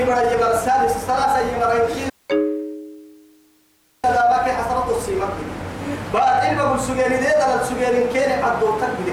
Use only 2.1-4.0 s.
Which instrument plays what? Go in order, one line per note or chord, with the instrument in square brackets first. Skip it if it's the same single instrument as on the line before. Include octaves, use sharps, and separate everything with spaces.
[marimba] D#4 G#4 C#5